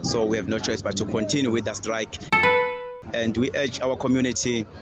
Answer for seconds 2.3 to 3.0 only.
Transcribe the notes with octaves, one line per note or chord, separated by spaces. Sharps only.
A4
B4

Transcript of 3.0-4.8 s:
And we urge our community